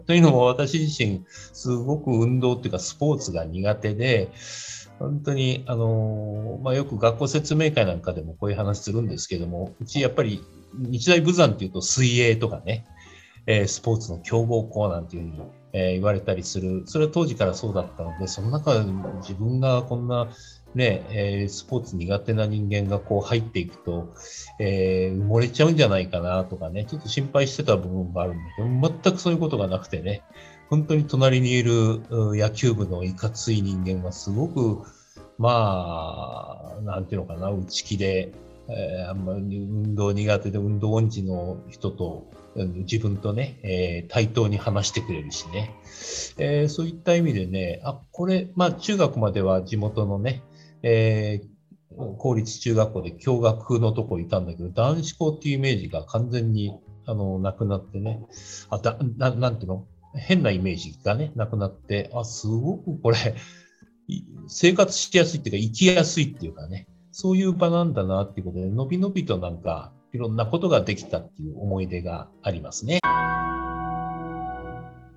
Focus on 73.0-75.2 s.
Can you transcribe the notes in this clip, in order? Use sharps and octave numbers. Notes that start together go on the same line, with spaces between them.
B1 E3 F#5 B5 C#6 G6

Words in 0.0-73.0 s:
というのも私自身、すごく運動っていうかスポーツが苦手で、本当に、あのまあ、よく学校説明会なんかでもこういう話するんですけども、うちやっぱり日大武山っていうと水泳とかね、えースポーツの強豪校なんていうふうに、えー言われたりする。それは当時からそうだったので、その中で自分がこんなね、えースポーツ苦手な人間がこう入っていくと、えー埋もれちゃうんじゃないかなとかね、ちょっと心配してた部分があるんだけど、全くそういうことがなくてね、本当に隣にいる野球部のいかつい人間はすごく、まあ、なんていうのかな、内気で、えーあんまり運動苦手で運動音痴の人と、自分とね、えー対等に話してくれるしね、えーそういった意味でね、あ、これ、まあ中学までは地元のね、えー公立中学校で共学のとこいたんだけど、男子校っていうイメージが完全にあのなくなってね、あだななんていうの？変なイメージがね、なくなって、あ、すごくこれ、生活しやすいっていうか、生きやすいっていうかね、そういう場なんだなっていうことで、のびのびとなんか、いろんなことができたっていう思い出がありますね。